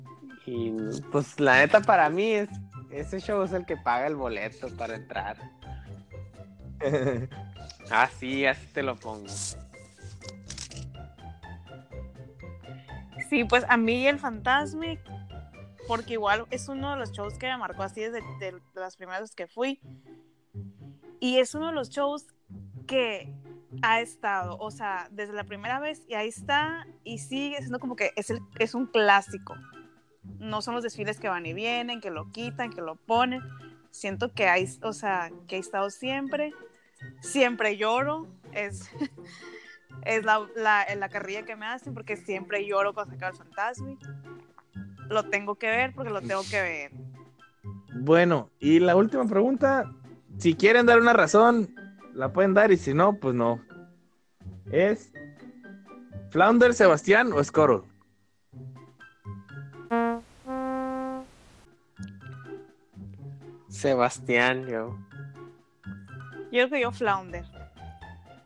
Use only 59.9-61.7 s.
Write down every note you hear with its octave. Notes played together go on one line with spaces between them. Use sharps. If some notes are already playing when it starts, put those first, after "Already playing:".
Already playing: A#3
C4